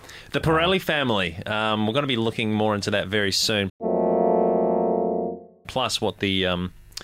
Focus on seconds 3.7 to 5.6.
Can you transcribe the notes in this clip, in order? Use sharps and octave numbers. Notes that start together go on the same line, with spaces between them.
F2 F#3 A3 A#3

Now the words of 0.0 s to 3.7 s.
The Pirelli family. Um, we're going to be looking more into that very soon.